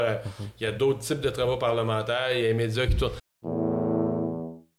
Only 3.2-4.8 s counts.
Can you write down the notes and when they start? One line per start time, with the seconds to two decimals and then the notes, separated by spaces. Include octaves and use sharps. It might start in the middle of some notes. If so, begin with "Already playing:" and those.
3.45 E2 A2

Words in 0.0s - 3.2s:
Euh, Il y a d'autres types de travaux parlementaires. Il y a les médias qui tournent.